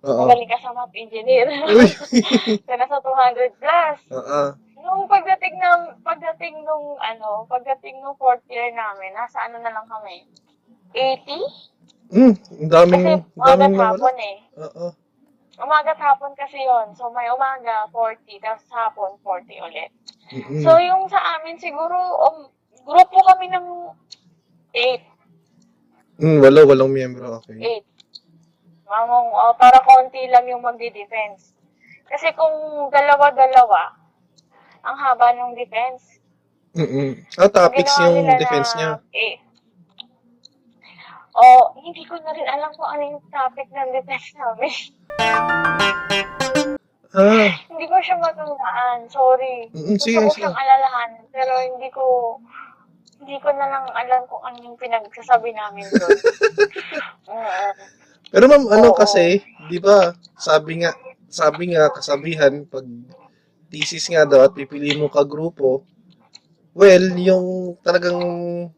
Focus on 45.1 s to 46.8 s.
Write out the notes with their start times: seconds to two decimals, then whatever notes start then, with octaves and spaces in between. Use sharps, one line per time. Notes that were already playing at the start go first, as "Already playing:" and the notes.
Already playing: D5
45.19 A3 F5 A5
45.34 A5 D6
45.49 F6 A6
45.64 D6 G6
45.79 G3 C6 F6
46.10 G3
46.40 C4
46.55 D4